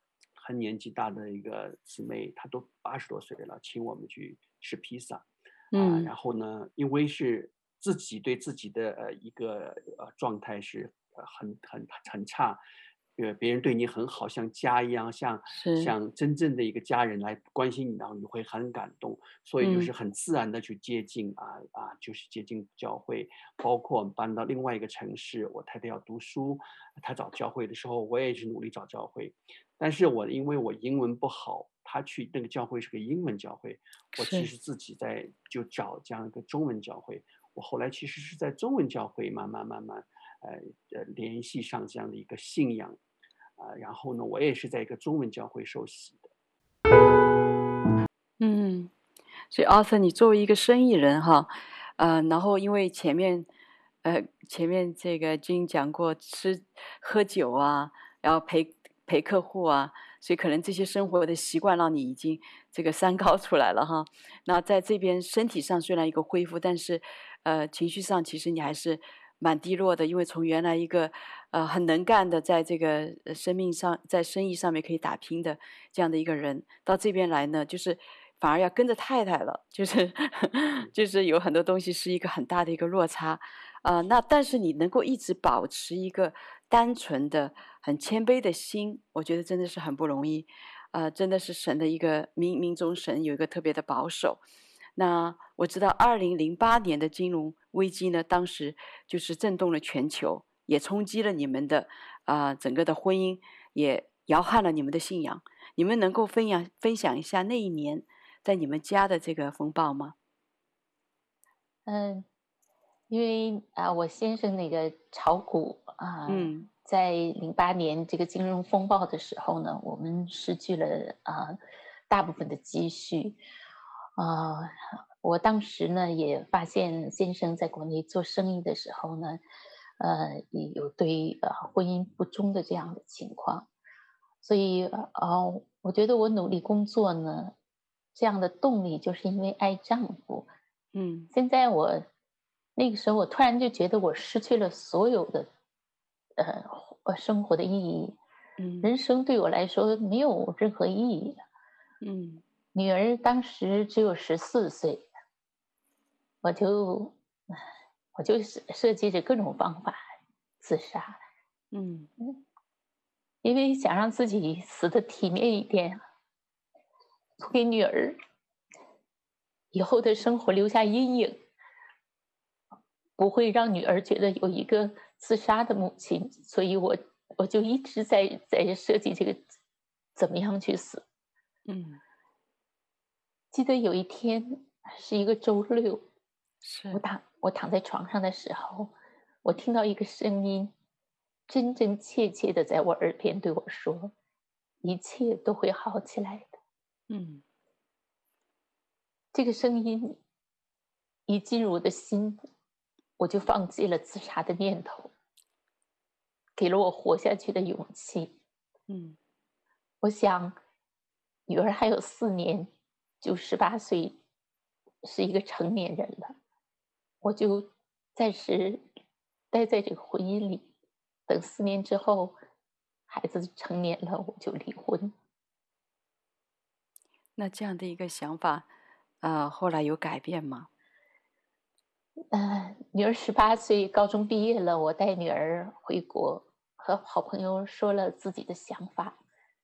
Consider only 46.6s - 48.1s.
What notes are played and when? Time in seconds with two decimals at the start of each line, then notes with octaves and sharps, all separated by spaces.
46.85 A4
46.91 B2 G#4 B4
47.85 A2